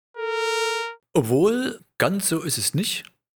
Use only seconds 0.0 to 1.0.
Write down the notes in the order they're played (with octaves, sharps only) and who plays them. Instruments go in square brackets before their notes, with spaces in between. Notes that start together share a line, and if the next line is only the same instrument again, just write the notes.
[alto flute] A4 [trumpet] A#4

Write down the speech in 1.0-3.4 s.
Obwohl, ganz so ist es nicht,